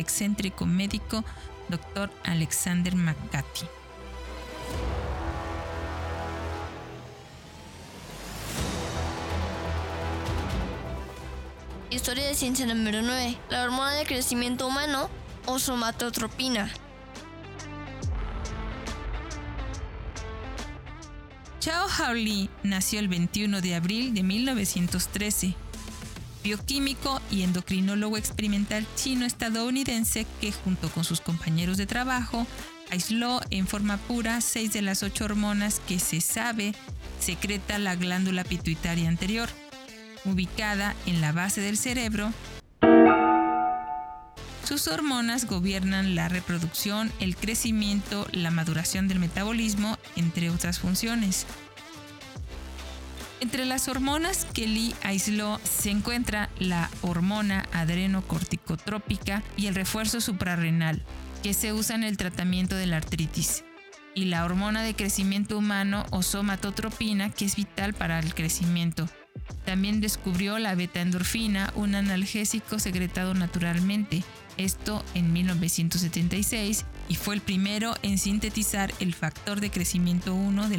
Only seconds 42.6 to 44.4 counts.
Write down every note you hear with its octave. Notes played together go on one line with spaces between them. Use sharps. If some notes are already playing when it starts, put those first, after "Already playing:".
A#3 E4 F#4 G4
F#5 A5 D#6 F6